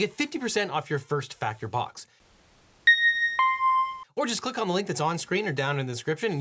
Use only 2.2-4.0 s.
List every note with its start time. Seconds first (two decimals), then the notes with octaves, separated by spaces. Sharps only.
2.87 A#6
3.39 C6